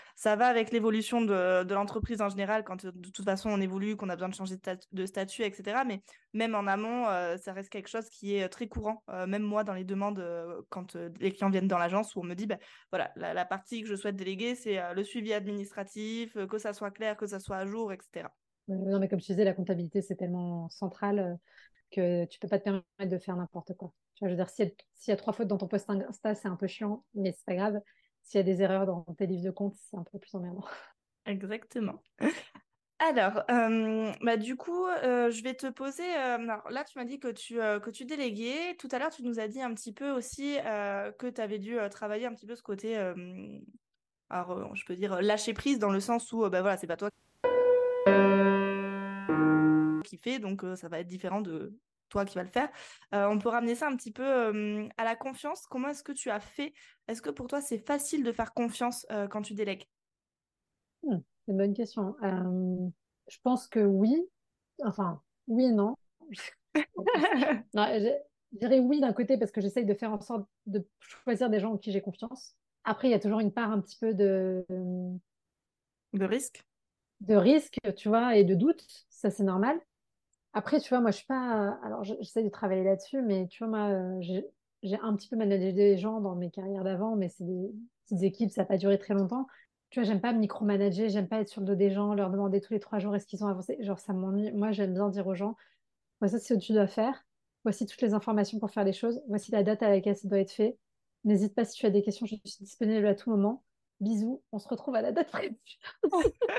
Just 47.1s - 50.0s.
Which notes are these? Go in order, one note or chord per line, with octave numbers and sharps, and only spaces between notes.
B4
G3
D#3